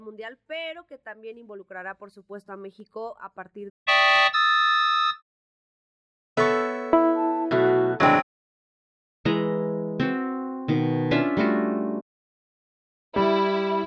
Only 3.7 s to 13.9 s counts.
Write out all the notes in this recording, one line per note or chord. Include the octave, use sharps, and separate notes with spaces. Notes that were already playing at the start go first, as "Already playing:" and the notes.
D5 E5 G5 A5 C#6 D#6
D#6 E6 A6
B3 A4 C#5 E5 C#6
E4
A5
B2 F#3 A3 F#4
E2 A2 F#3 G#3 C4 D4
E3 G#3 A#5
C4 F#4
B2 D#3
C#4 D4 F4 E5
G3 A3 F4 F#4
G3 E4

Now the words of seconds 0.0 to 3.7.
mundial, pero que también involucrará, por supuesto, a México a partir